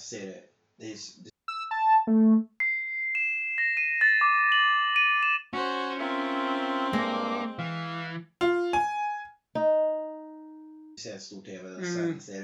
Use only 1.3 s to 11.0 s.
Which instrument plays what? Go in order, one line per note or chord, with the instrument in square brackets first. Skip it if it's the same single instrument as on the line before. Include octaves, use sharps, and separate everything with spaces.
[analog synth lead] E6
A5
A3
[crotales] C7
E7
A#6
D#7
A6
D6
F#7
D#7
E7
[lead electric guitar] C#4 [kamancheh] F#4 C5
[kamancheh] C4 [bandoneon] F4 A#4 E5
[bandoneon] G2 D6 [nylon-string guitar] G#3 [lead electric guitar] A#3
[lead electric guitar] E3 [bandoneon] F5
[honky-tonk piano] F4
G#5
[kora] D#4